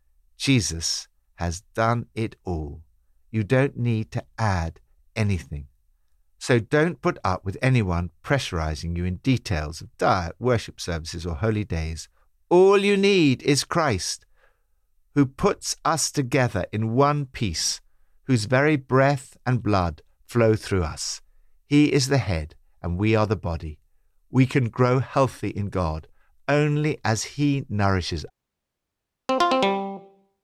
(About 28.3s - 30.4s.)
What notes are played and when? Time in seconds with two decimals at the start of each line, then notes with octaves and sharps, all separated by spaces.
29.29 C4
29.40 F4
29.51 C4
29.63 G3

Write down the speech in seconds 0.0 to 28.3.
Jesus has done it all. You don't need to add anything. So don't put up with anyone pressurizing you in details of diet, worship services, or holy days. All you need is Christ, who puts us together in one piece, whose very breath and blood flow through us. He is the head, and we are the body. We can grow healthy in God only as He nourishes